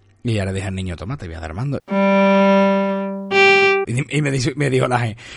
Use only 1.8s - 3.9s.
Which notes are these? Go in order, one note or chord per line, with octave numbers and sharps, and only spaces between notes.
G3
G4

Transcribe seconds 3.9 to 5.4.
Y, y me, dice, me dijo la gente,